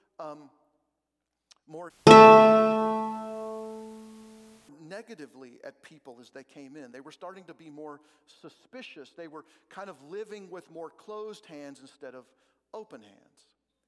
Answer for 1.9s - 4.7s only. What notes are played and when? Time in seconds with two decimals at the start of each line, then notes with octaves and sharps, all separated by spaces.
2.07 A3 E5